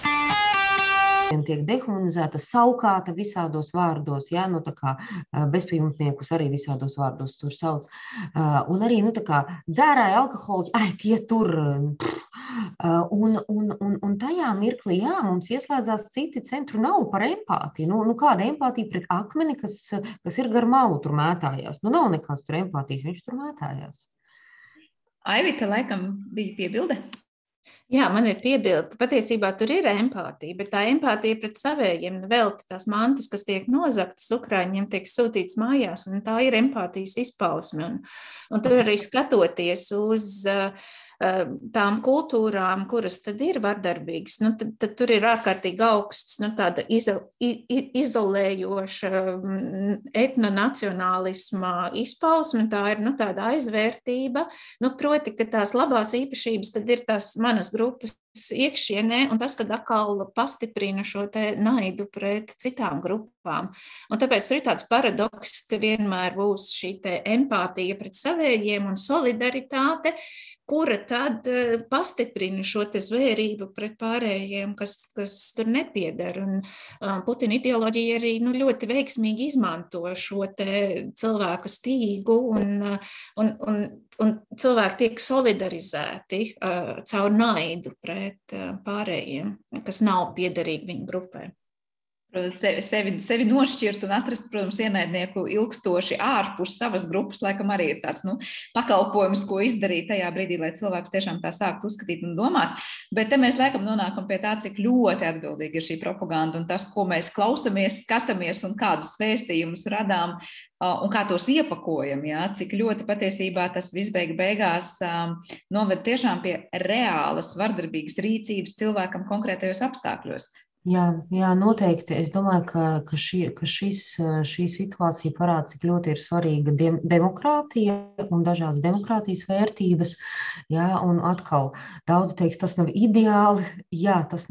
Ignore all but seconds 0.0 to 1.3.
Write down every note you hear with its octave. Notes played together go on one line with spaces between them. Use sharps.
D4
G#4
G4
G4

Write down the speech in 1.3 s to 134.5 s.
vien tiek dehumanizēta, saukāta visādos vārdos, ja, nu, kā eh, bezpajumtniekus arī visādos vārdos tur sauc, un arī nu, dzērāja alkoholu, ai, tie tur. Un, un, un, un tajā mirklī, jā, mums ieslēdzās citi centri, nav par empātiju. Nu, nu, kāda empātija pret akmeni, kas, kas ir gar malu tur mētājās? Nu, nav nekāds tur empātijas, viņš tur mētājās. Aivita, laikam, bija piebilde. Jā, man ir piebilde, ka patiesībā tur ir empātija, bet tā empātija pret savējiem, vēl tās mantas, kas tiek nozagtas Ukrāņiem, tiek sūtītas mājās, un tā ir empātijas izpausme. Un, un tur arī skatoties uz uh, tām kultūrām, kuras tad ir vardarbīgas, nu, tad, tad tur ir ārkārtīgi augsts nu, tāda izo, izolējoša etnonacionālisma izpausme, tā ir nu, tāda aizvērtība, nu, proti, ka tās labās īpašības tad ir tās manas grupas iekšienē, un tas tad atkal pastiprina šo naidu pret citām grupām. Un tāpēc tur ir tāds paradoks, ka vienmēr būs šī empātija pret savējiem un solidaritāte, kura tad eh, pastiprina šo zvērību pret pārējiem, kas, kas tur nepiedara. Un um, Putina ideoloģija arī nu, ļoti veiksmīgi izmanto šo cilvēku stīgu, un, uh, un, un, un cilvēki tiek solidarizēti uh, caur naidu pret uh, pārējiem, kas nav piederīgi viņu grupai sevi, sevi, sevi nošķirt un atrast, protams, ienaidnieku ilgstoši ārpus savas grupas, laikam arī ir tāds nu, pakalpojums, ko izdarīt tajā brīdī, lai cilvēks tiešām tā sāktu uzskatīt un domāt. Bet te mēs laikam nonākam pie tā, cik ļoti atbildīga ir šī propaganda un tas, ko mēs klausamies, skatāmies un kādus vēstījumus radām un kā tos iepakojam, jā, cik ļoti patiesībā tas visbeig beigās um, noved tiešām pie reālas vardarbīgas rīcības cilvēkam konkrētajos apstākļos. Jā, jā, noteikti. Es domāju, ka, ka, šī, ka šis, šī situācija parāda, cik ļoti ir svarīga dem, demokrātija un dažādas demokrātijas vērtības. Jā, un atkal, daudz teiks, tas nav ideāli. Jā, tas